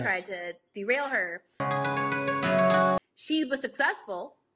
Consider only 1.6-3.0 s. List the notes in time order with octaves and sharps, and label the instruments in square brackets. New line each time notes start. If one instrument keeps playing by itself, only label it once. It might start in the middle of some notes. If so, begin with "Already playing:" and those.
Already playing: [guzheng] C#3 G#3 B3
G#4
B4
C#5
B4
C#5
C#3 F#3 B3 E5
C#5
F#4 G#4